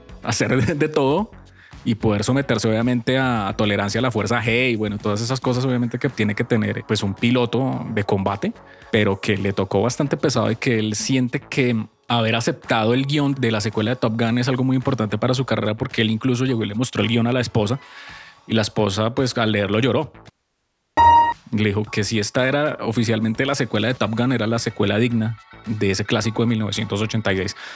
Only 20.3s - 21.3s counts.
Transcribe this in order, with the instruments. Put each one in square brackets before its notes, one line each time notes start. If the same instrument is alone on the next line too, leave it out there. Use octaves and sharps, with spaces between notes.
[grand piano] A#5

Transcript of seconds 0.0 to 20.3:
hacer de todo y poder someterse obviamente a, tolerancia a la fuerza G y bueno, todas esas cosas obviamente que tiene que tener pues un piloto de combate, pero que le tocó bastante pesado y que él siente que haber aceptado el guion de la secuela de Top Gun es algo muy importante para su carrera porque él incluso llegó y le mostró el guion a la esposa y la esposa pues al leerlo lloró.